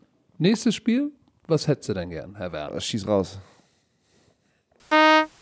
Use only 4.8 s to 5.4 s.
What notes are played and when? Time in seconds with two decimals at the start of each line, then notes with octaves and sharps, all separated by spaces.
4.92 D#4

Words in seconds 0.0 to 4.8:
Nächstes Spiel? Was hättest du denn gern, Herr Werner? Schieß raus.